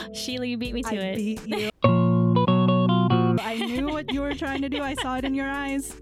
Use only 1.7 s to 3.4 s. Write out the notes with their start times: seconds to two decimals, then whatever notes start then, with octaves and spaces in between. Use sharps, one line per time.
1.84 A#2 F3 C#5
2.36 B4
2.47 B2 F#3 C#5
2.68 C#5
2.89 F4
3.10 A#2 F3 F#4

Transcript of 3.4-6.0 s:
I knew what you were trying to do. I saw it in your eyes.